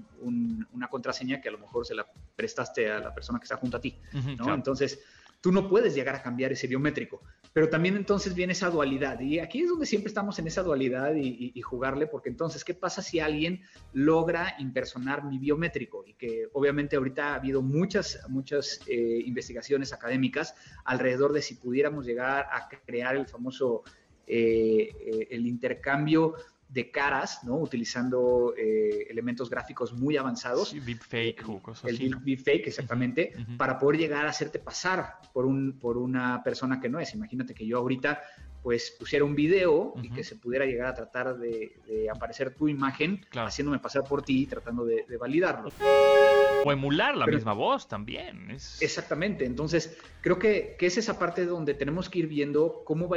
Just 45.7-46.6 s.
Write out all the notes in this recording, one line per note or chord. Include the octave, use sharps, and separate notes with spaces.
G#4 C#5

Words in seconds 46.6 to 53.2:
O emular la misma voz también. Exactamente, entonces creo que, que es esa parte donde tenemos que ir viendo cómo va